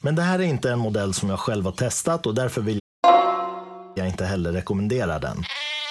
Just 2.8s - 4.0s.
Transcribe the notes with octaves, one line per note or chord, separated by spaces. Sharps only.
F#3 F4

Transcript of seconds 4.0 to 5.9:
jag inte heller rekommendera den.